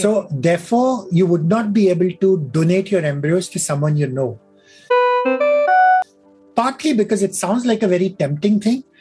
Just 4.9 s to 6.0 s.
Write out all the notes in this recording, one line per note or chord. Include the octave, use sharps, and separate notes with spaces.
B4
C4
D5
F#5